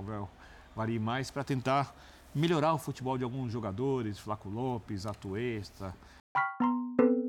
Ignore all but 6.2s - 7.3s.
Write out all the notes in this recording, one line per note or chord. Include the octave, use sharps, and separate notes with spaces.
G5 B5 C#6 F6 B6
B3 A#5 C6
B3 C4 A4 B4